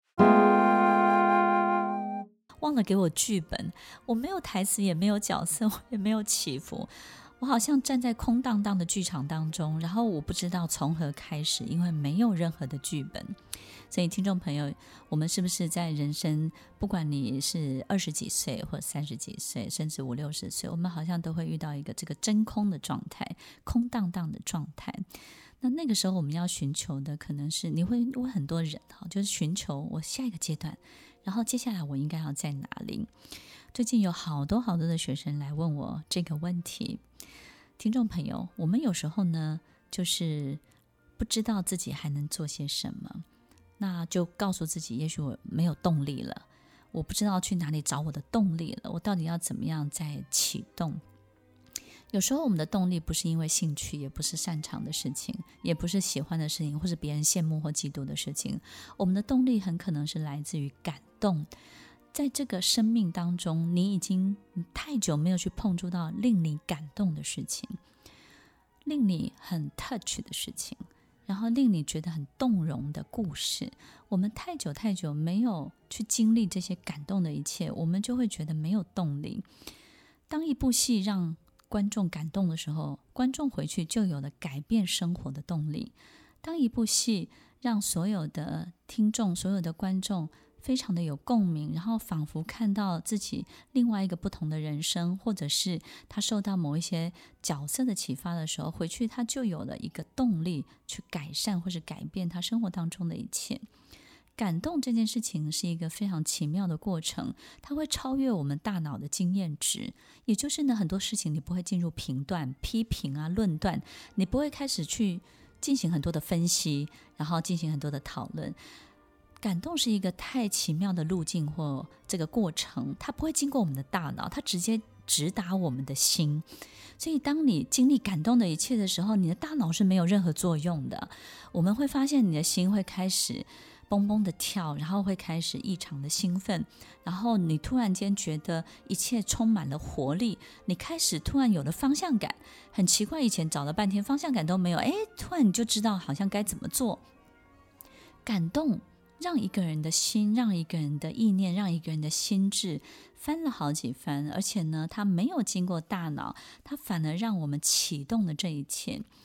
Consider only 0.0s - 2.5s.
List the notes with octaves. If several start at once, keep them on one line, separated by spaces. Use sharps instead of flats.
G#3 A3 B3 F4 G5